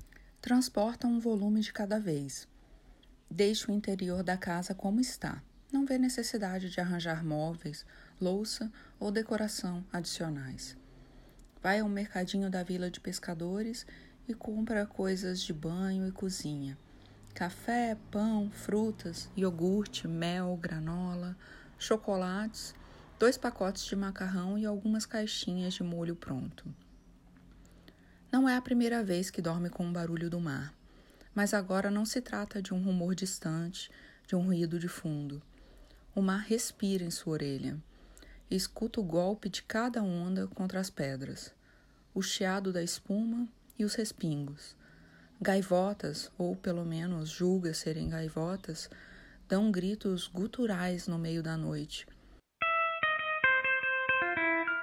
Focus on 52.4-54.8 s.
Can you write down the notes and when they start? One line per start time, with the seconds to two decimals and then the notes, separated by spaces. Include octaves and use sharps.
52.62 E5
53.03 D#5
53.19 D#5
53.44 C5
53.64 C5
53.83 C5
54.09 C5
54.22 F4
54.37 E4
54.67 F6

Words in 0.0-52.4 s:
Transporta um volume de cada vez. Deixa o interior da casa como está. Não vê necessidade de arranjar móveis, louça ou decoração adicionais. Vai ao mercadinho da vila de pescadores e compra coisas de banho e cozinha: café, pão, frutas, iogurte, mel, granola, chocolates, dois pacotes de macarrão e algumas caixinhas de molho pronto. Não é a primeira vez que dorme com o barulho do mar, mas agora não se trata de um rumor distante, de um ruído de fundo. O mar respira em sua orelha. Escuta o golpe de cada onda contra as pedras, o chiado da espuma e os respingos. Gaivotas, ou pelo menos julga serem gaivotas, dão gritos guturais no meio da noite,